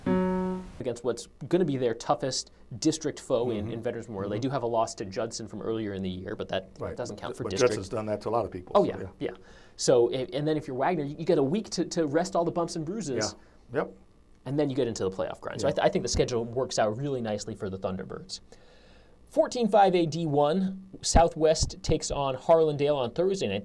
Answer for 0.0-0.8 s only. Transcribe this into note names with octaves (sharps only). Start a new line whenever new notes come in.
F#3